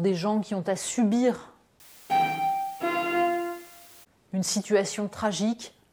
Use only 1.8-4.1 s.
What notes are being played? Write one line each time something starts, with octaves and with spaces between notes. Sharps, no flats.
G5
F4